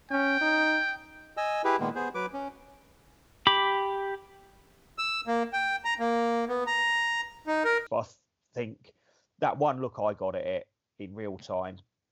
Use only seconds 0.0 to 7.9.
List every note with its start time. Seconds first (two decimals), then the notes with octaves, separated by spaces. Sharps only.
0.11 C#4 G5
0.41 D#4
1.37 D#5 G#5 E6
1.64 E4 G4 G#4 B4
1.80 A#2 D#3 G#3 A#3 B3
1.95 B3 G#4 C5
2.15 F#3 B4 D6
2.33 C#4
3.47 G4 B5 D6
4.98 E6
5.27 A#3
5.53 G5
5.85 A#5
5.99 A#3
6.49 B3
6.67 A#5
7.47 D#4
7.65 A#4